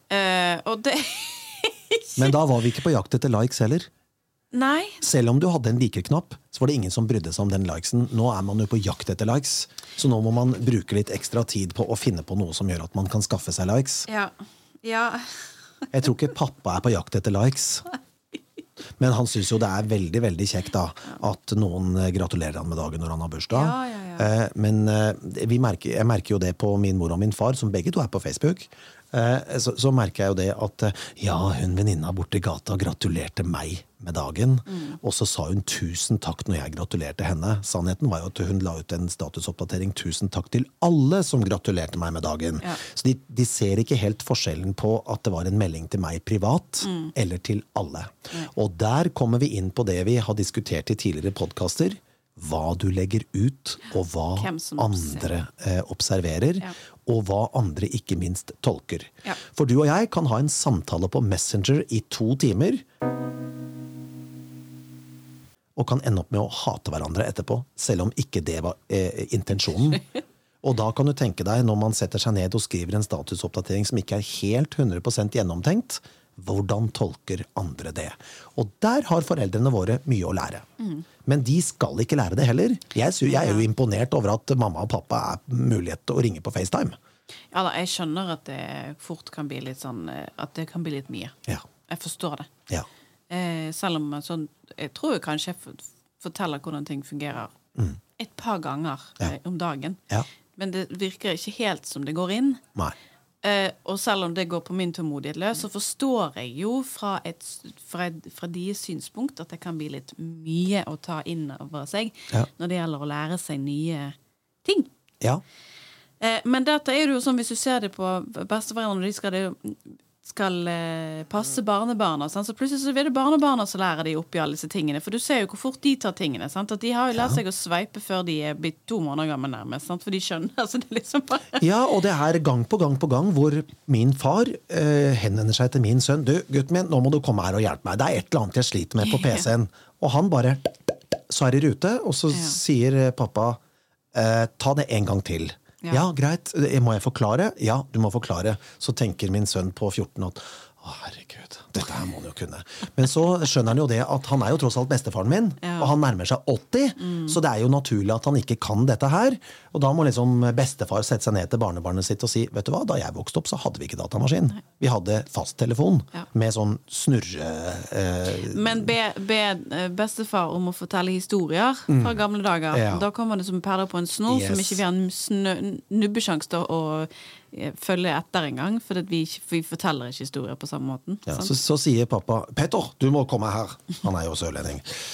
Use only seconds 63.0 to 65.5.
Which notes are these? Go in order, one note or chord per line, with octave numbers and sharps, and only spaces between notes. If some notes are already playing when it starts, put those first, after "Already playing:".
C3 B3 D#4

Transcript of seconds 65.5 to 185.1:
og kan ende opp med å hate hverandre etterpå, selv om ikke det var eh, intensjonen. Og da kan du tenke deg, når man setter seg ned og skriver en statusoppdatering som ikke er helt 100% gjennomtenkt, hvordan tolker andre det? Og der har foreldrene våre mye å lære. Men de skal ikke lære det heller. Jeg, jeg er jo imponert over at mamma og pappa er mulighet til å ringe på FaceTime. ja da, jeg skjønner at det fort kan bli litt sånn eh, At det kan bli litt mye. Ja. Jeg forstår det. Ja. Eh, selv om sånn Jeg tror kanskje jeg forteller hvordan ting fungerer et par ganger Mm. Ja. eh, om dagen. Ja. Men det virker ikke helt som det går inn. Nei. Eh, og selv om det går på min tålmodighet løs, så forstår jeg jo fra, et, fra, et, fra deres synspunkt at det kan bli litt mye å ta inn over seg Ja. når det gjelder å lære seg nye ting. Ja. Eh, men dette er jo sånn hvis du ser det på besteforeldrene når de skal, det, skal eh, passe barnebarna, sant? så plutselig så er det barnebarna som lærer de opp i alle disse tingene. For du ser jo hvor fort de tar tingene. Sant? At De har jo lært seg å sveipe før de er blitt to måneder gamle, nærmest. Sant? For de skjønner. altså det er liksom bare... Ja, og det er gang på gang på gang hvor min far eh, henvender seg til min sønn. Du, gutten min, nå må du komme her og hjelpe meg. Det er et eller annet jeg sliter med på PC-en. Og han bare Så er i rute, og så Ja. sier pappa eh, ta det en gang til. Ja. Greit. Må jeg forklare? Ja, du må forklare. Så tenker min sønn på 14 at herregud, dette her må han jo kunne. Men så skjønner han jo det at han er jo tross alt bestefaren min, Ja. Mm. og han nærmer seg 80, så det er jo naturlig at han ikke kan dette her. Og da må liksom bestefar sette seg ned til barnebarnet sitt og si vet du hva, da jeg vokste opp, så hadde vi ikke datamaskin. Vi hadde fasttelefon Ja. med sånn snurre... Eh, Men be, be eh, bestefar om å fortelle historier fra gamle dager. Mm. Ja. Da kommer det som perler på en snor som ikke vi har nubbesjanse til å følge etter engang. For vi, vi forteller ikke historier på samme måten. Ja, så, så sier pappa 'Petter, du må komme her'. Han er jo sørlending.